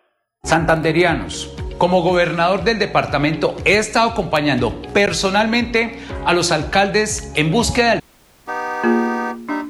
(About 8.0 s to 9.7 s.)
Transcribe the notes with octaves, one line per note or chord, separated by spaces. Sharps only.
B3 D#4 G4
A#3 F4 G#4
G3 D4 D#4 E5